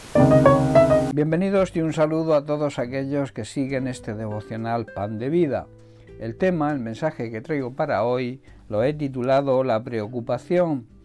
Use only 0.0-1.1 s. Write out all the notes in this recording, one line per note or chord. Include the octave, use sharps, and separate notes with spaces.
C#2 C3 D#3 D5
D#5
C#5
E5
D#5